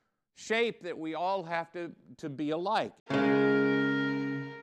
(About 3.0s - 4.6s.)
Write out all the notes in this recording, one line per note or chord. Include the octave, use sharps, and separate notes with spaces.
C#3 G#3 A#4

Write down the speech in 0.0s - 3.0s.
shape that we all have to, to be alike.